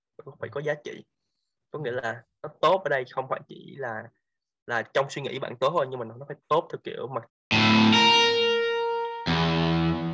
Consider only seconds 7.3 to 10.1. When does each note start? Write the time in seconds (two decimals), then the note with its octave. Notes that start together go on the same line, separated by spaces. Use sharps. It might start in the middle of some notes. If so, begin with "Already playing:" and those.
7.52 D2 A2
7.94 A#4
9.27 E2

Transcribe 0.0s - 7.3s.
phải có giá trị. Có nghĩa là nó tốt ở đây không phải chỉ là là trong suy nghĩ bạn tốt thôi, nhưng mà nó phải tốt theo kiểu mặt